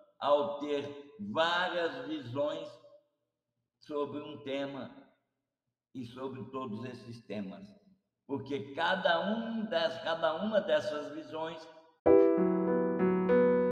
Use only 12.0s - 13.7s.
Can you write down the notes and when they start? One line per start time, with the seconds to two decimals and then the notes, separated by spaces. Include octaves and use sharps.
12.06 E4 G4 B4
12.37 F#3
12.67 B3
12.99 F#3
13.29 B3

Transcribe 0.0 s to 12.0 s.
ao ter várias visões sobre um tema e sobre todos esses temas. Porque cada, um das, cada uma dessas visões